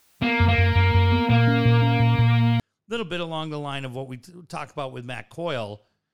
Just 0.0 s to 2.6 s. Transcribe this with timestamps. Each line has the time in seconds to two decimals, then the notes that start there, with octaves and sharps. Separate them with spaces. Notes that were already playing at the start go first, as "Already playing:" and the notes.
0.22 A#3 B3
0.40 F#2
0.49 A#3
0.58 F#2
0.75 F#2
0.94 F#2
1.12 B3
1.29 A#2 A#3
1.47 C#4
1.65 A#2
1.82 C#4
1.99 A#2
2.18 A#2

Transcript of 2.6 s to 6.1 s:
little bit along the line of what we t- talk about with Matt Coyle.